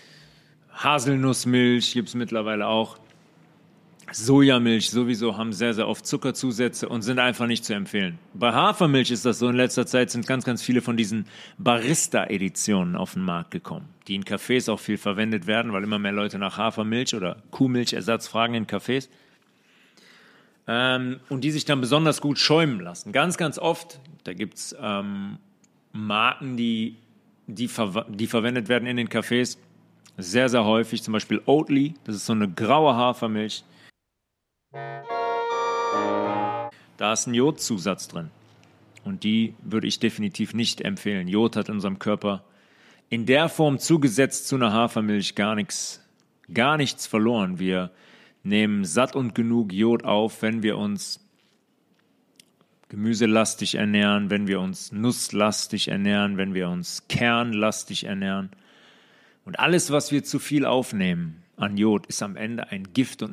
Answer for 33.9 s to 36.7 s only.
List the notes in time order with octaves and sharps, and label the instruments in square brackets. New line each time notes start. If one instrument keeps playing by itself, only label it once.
[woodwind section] A#2 C#3
[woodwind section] C2 C#5 F5 [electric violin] A#4
[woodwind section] C3 F#3 D6
[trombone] G#2 [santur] D4 D5
[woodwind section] A#2 [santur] G#4